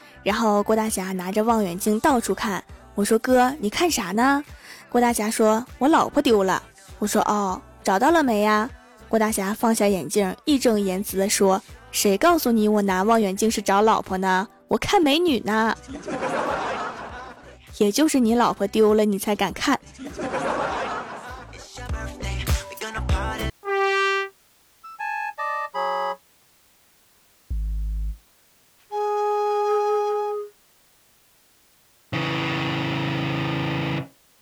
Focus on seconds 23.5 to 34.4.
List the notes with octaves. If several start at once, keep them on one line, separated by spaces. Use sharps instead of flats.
G4
E6
G#5 A5
D5 D#5 A5
F#3 G#4 B5
G#1
G#4 G#5
C#3 E3